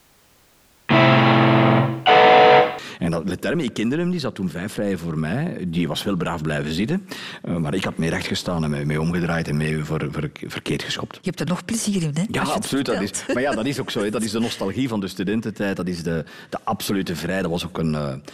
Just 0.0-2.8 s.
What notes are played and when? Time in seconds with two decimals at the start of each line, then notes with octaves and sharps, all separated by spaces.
0.91 A2 C3 E4
2.07 G4 A4 B4 D#5 F#5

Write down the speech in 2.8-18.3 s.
En dat, Leterme, ik kende hem, die zat toen vijf rijen voor mij. Die was wel braaf blijven zitten. maar ik had mee recht gestaan en mee, omgedraaid en mee voor, verkeerd geschopt. Je hebt nog plezier in. Hè, ja, absoluut. Dat is, maar ja, dat is ook zo. Hè. Dat is de nostalgie van de studententijd. Dat is de, de absolute vrijheid. Dat was ook een, eh,